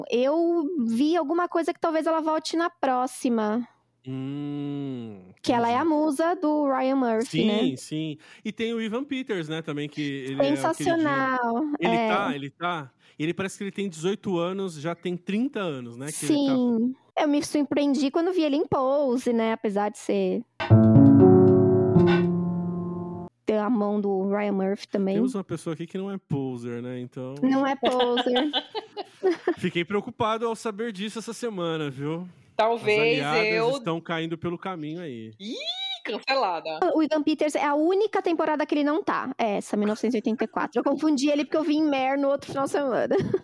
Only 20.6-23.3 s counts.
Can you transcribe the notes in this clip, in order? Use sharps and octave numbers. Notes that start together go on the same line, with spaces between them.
A2
C#3
F#3
F3